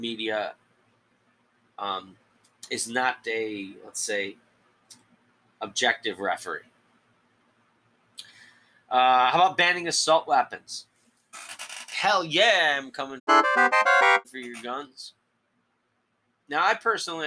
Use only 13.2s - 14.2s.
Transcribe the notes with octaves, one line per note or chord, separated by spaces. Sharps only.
D4 E4 G#4 A4 C6 F#6
C5 D5
B3 G4 B4 C5
C5 D#5 G5 A5 C6
C5 C#5 F5 F#5
G4 B4 F5 G5 A#5 C#6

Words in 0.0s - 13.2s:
media um, is not a let's say objective referee. Uh, how about banning assault weapons? Hell yeah, I'm coming